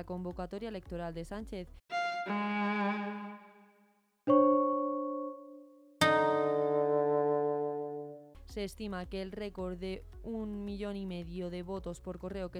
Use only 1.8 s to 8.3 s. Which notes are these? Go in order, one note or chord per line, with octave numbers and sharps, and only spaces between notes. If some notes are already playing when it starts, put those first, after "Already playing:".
F5
G#3
D4 C5 C#5 C#6
D3 D#4